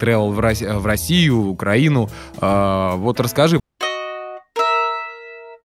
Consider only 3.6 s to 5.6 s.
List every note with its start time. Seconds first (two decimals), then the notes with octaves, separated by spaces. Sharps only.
3.81 F#4 D#5
4.56 A#4 E5